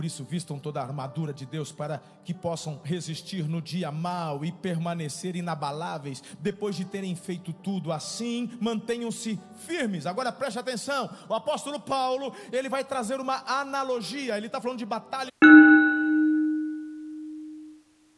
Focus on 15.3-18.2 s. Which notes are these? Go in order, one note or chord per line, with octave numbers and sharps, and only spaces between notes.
D#4 F#6